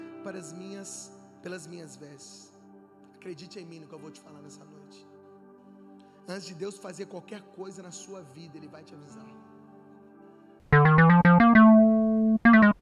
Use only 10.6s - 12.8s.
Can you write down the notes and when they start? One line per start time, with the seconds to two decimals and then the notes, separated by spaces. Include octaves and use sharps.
10.73 D3
10.85 D#3
10.98 E3
11.10 F3
11.25 F3
11.40 A#3
11.55 A3
12.45 A#3
12.53 A3
12.62 G#3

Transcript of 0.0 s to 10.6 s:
para as minhas, pelas minhas vestes. Acredite em mim no que eu vou te falar nessa noite. Antes de Deus fazer qualquer coisa na sua vida, Ele vai te avisar.